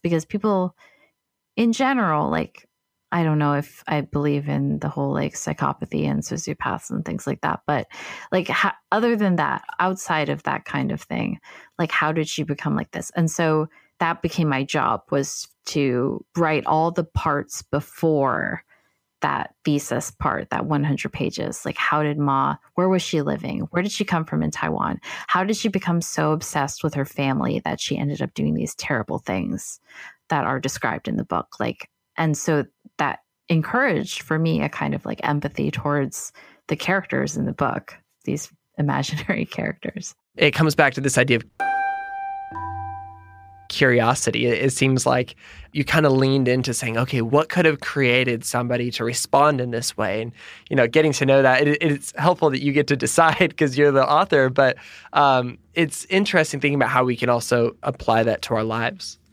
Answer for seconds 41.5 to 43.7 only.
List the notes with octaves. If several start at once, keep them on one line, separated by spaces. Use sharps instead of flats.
G5
F#2 B5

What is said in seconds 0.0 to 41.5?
Because people in general, like, I don't know if I believe in the whole like psychopathy and sociopaths and things like that, but like ha- other than that, outside of that kind of thing, like how did she become like this? And so that became my job was to write all the parts before that thesis part, that 100 pages. Like, how did Ma, where was she living? Where did she come from in Taiwan? How did she become so obsessed with her family that she ended up doing these terrible things that are described in the book? Like, and so that encouraged for me a kind of like empathy towards the characters in the book, these imaginary characters it comes back to this idea of